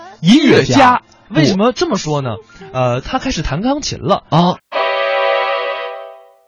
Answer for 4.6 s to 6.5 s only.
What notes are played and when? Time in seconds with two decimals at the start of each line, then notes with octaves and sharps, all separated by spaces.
4.74 G4 B4 C#5 D#5 E5